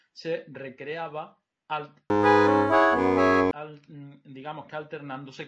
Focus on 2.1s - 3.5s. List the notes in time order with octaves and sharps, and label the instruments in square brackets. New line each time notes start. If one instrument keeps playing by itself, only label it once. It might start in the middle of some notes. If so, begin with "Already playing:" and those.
Already playing: [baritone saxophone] G#2
[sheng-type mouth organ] G#4 B4 G#5
C#4
E4 G#4 C#5 F#5
[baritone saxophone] F#2 [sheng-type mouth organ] B3
[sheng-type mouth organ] G#4 C#5 E5 G#5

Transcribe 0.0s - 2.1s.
se recreaba